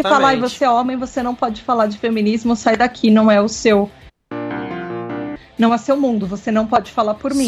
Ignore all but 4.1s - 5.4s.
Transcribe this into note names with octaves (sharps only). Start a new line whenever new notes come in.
A#2 D4
C2
F3 F4
A#2
C2 D4